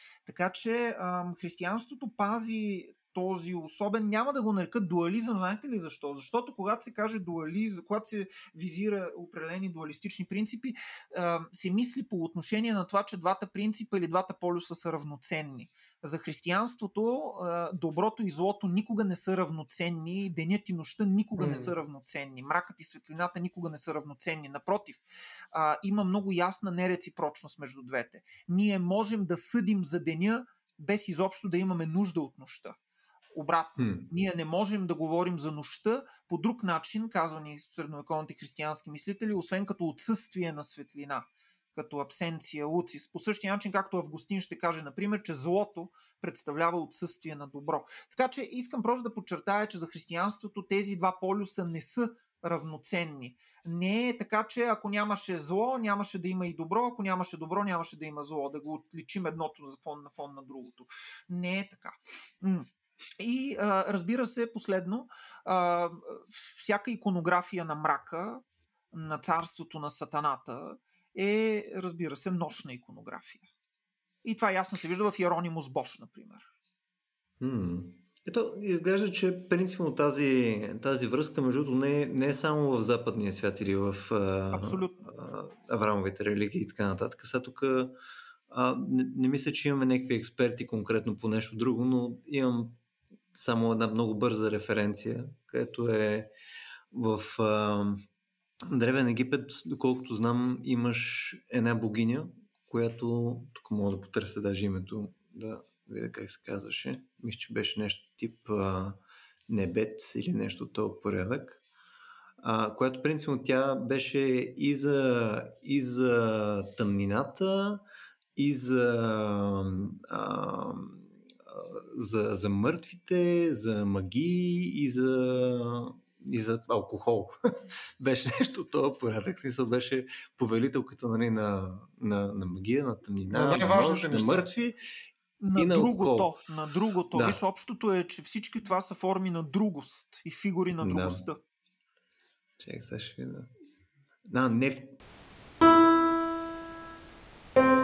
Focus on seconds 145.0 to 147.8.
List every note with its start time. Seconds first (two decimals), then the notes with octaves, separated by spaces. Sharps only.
145.61 E4
147.56 C4